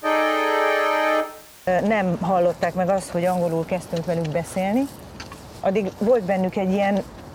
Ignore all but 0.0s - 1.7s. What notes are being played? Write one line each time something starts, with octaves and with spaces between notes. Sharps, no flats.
D#4 G#4 A4 D5 D#5 G5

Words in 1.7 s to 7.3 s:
nem hallották meg azt, hogy angolul kezdtünk velük beszélni, addig volt bennük egy ilyen,